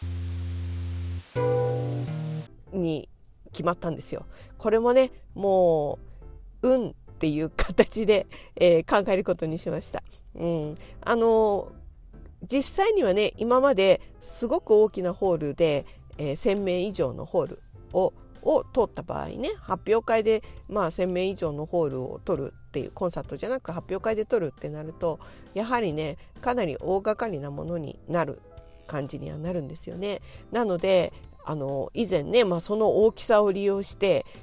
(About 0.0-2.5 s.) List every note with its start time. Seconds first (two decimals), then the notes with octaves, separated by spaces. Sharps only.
0.02 F2
1.35 F2 B2 D4 B4
2.07 A#2 D#3